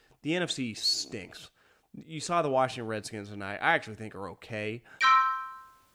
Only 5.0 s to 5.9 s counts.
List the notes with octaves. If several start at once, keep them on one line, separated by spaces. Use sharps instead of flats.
C6 E6 G6 A#6 D7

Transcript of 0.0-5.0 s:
The NFC stinks. You saw the Washington Redskins tonight. I actually think are okay,